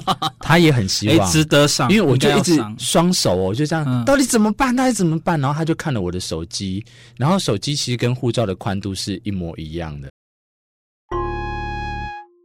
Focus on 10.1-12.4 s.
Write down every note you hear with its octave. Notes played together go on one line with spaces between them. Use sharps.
D1 F4 G#5 C6 C#6